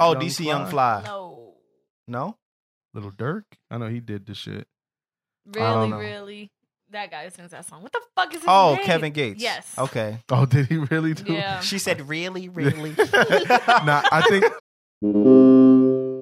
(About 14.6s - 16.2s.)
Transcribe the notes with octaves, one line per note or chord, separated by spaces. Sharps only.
G#2
G#2
C3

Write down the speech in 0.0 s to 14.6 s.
Oh, Young DC Fly? Young Fly. No. No. Little Durk. I know he did the shit. Really, know. really. That guy who sings that song. What the fuck is his Oh, name? Kevin Gates. Yes. Okay. Oh, did he really do? Yeah. She said, "Really, really." nah, I think